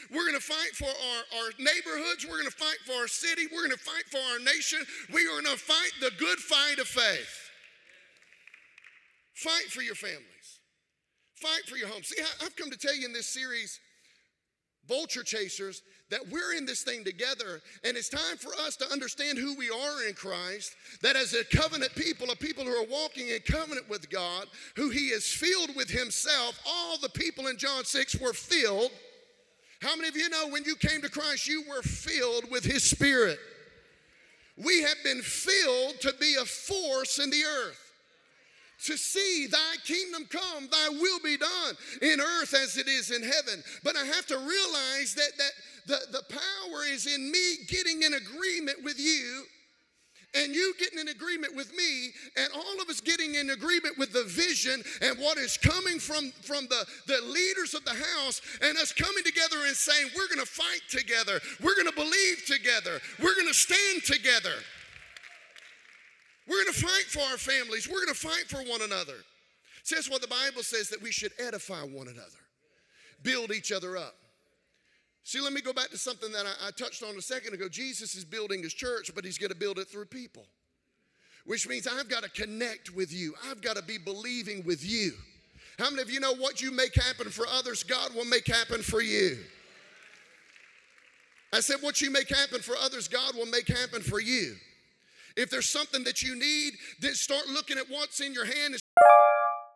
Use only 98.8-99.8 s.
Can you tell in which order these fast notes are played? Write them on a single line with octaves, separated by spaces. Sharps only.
F5 D5 G#5 D6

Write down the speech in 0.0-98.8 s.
We're going to fight for our, our neighborhoods. We're going to fight for our city. We're going to fight for our nation. We are going to fight the good fight of faith. Fight for your families. Fight for your home. See, I've come to tell you in this series vulture chasers, that we're in this thing together. And it's time for us to understand who we are in Christ. That as a covenant people, a people who are walking in covenant with God, who He is filled with Himself, all the people in John 6 were filled. How many of you know when you came to Christ, you were filled with His Spirit? We have been filled to be a force in the earth to see thy kingdom come, thy will be done in earth as it is in heaven. But I have to realize that, that the, the power is in me getting in agreement with you and you getting in agreement with me and all of us getting in agreement with the vision and what is coming from from the, the leaders of the house and us coming together and saying we're going to fight together. We're going to believe together. We're going to stand together we're going to fight for our families. We're going to fight for one another. It says what the Bible says that we should edify one another, build each other up. See, let me go back to something that I, I touched on a second ago. Jesus is building his church, but he's going to build it through people, which means I've got to connect with you, I've got to be believing with you. How many of you know what you make happen for others, God will make happen for you? I said, what you make happen for others, God will make happen for you. If there's something that you need, then start looking at what's in your hand and